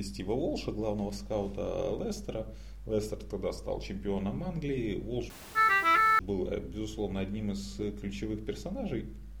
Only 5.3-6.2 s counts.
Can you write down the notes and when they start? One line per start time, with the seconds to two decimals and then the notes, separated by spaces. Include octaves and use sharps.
5.56 A4
5.69 G4
5.84 E4
5.96 A4